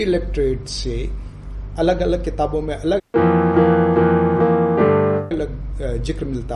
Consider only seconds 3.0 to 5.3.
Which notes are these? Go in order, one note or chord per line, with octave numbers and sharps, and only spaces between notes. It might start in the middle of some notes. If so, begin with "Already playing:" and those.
F2 E3 A#3
F2 E3 A#3
F2 E3 A#3
F2 E3 A#3
G2 D3 A3 D4 G4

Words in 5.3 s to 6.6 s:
अलग ज़िक्र मिलता